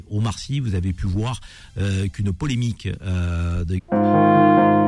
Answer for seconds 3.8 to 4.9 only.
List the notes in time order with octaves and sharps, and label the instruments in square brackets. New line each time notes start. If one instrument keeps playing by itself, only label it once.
[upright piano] G#2 [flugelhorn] F4
[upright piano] D#3
D#3
G#2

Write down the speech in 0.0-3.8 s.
Omar Sy, vous avez pu voir euh, qu'une polémique euh,